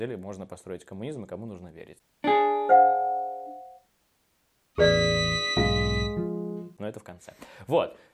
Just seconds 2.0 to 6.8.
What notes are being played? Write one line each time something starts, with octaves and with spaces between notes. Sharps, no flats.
D4 G#4
C5 F5 F#5
A1 E2 G#4 B4 D5 D#6 B6
B1 G#2 G#3 F5
F3